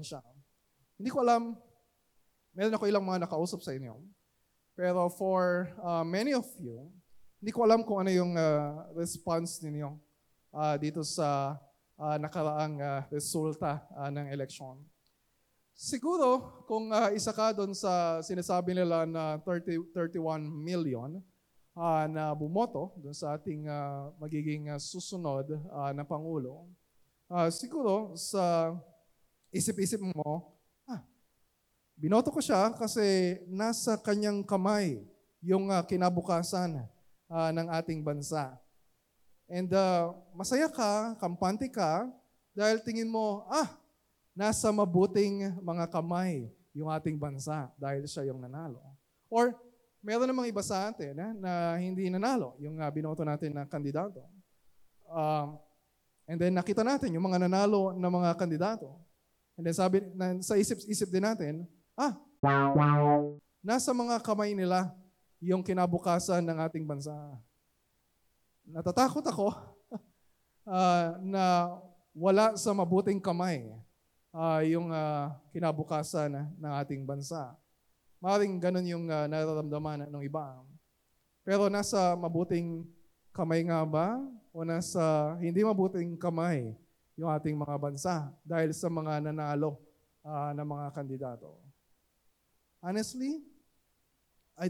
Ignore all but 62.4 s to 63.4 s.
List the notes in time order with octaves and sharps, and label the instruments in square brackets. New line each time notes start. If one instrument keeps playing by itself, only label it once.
[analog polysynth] C#3
D3